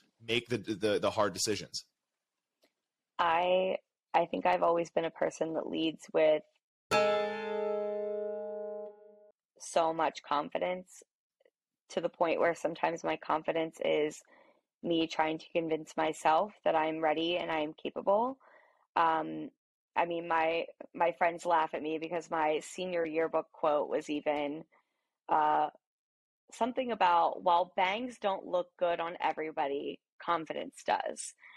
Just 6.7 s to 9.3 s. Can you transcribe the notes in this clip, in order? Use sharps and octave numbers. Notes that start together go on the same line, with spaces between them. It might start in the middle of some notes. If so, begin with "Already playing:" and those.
G#3 A4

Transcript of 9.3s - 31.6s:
so much confidence to the point where sometimes my confidence is me trying to convince myself that I'm ready and I am capable. Um, I mean, my my friends laugh at me because my senior yearbook quote was even uh, something about while bangs don't look good on everybody, confidence does.